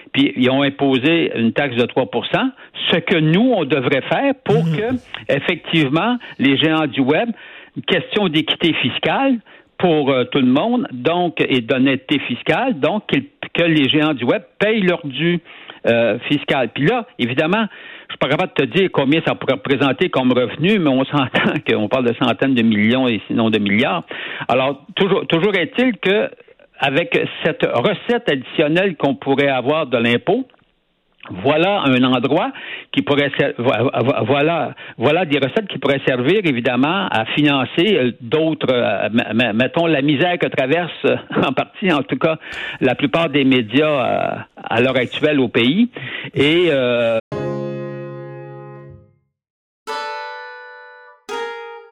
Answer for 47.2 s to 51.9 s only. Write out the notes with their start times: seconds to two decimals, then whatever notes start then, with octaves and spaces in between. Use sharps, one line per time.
47.32 C#3 G#3 F4 C5
49.87 A4 B4 D5
51.29 G#4 A#4 A#5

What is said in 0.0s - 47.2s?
puis ils ont imposé une taxe de 3 ce que nous, on devrait faire pour mhm. que, effectivement, les géants du Web, question d'équité fiscale, pour euh, tout le monde, donc, et d'honnêteté fiscale, donc que les géants du Web payent leur dû euh, fiscal. Puis là, évidemment, je suis pas capable de te dire combien ça pourrait représenter comme revenu, mais on s'entend qu'on parle de centaines de millions et sinon de milliards. Alors, toujours, toujours est-il que avec cette recette additionnelle qu'on pourrait avoir de l'impôt, voilà un endroit qui pourrait voilà voilà des recettes qui pourraient servir évidemment à financer euh, d'autres euh, mettons la misère que traverse en partie en tout cas la plupart des médias euh, à l'heure actuelle au pays. Et